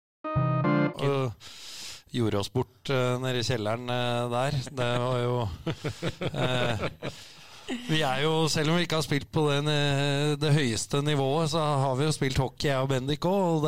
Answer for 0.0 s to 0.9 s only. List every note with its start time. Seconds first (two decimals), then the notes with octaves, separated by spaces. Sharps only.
0.24 D#4
0.36 C3 E3
0.64 D3 F3 G#3 C5